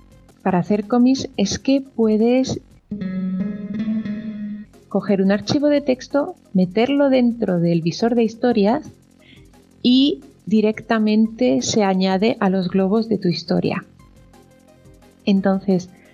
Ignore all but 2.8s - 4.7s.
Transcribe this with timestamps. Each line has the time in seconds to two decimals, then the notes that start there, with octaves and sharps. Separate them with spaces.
2.91 G#3
3.01 F#3
3.40 G#3
3.74 G#3
3.79 A3
4.05 G#3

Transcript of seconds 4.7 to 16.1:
coger un archivo de texto, meterlo dentro del visor de historias y directamente se añade a los globos de tu historia. Entonces,